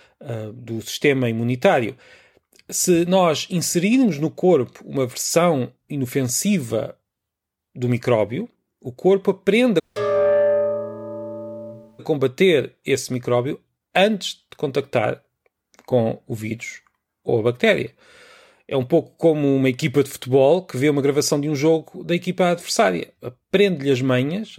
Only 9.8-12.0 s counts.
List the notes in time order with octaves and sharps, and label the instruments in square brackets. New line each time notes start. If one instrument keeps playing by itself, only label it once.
[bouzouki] A2 G#4 D5 D#5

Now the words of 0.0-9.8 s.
uh, do sistema imunitário se nós inserirmos no corpo uma versão inofensiva do micróbio, o corpo aprende